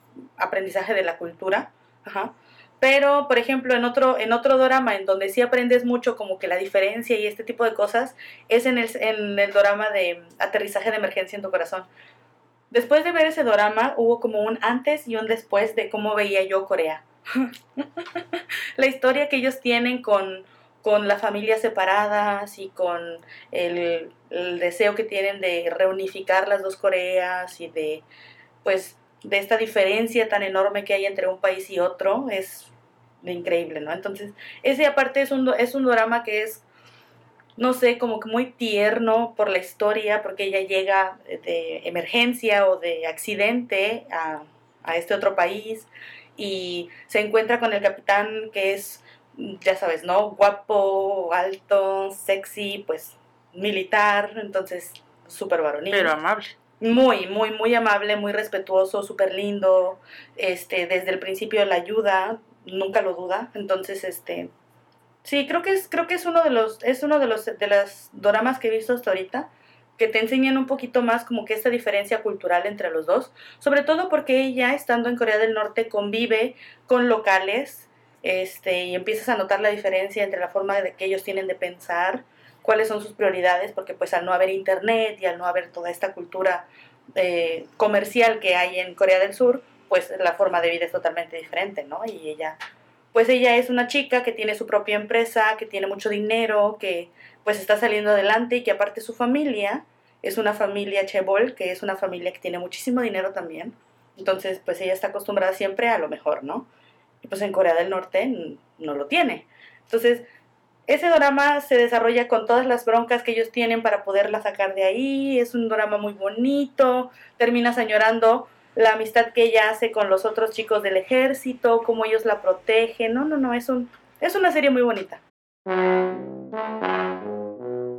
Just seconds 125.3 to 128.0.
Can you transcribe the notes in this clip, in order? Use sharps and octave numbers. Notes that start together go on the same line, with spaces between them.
F#3
C2
A3
F#2
G#2
B2